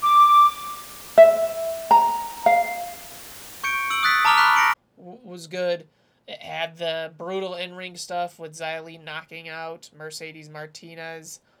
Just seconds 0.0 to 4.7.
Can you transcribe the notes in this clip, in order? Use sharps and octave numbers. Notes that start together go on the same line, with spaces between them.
D6
E5
A#5
F5
C#6 G6 C#7 D7
E6 D7 F#7
D#6 E6 F#6 A6 B6
A5 A#5 D6 F6 F7 G7
B5 C#6 F6 F#6 B6 F7
A#6 C#7 D7 F#7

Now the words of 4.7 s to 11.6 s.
w- was good. It had the brutal in ring stuff with Xia Li knocking out Mercedes Martinez.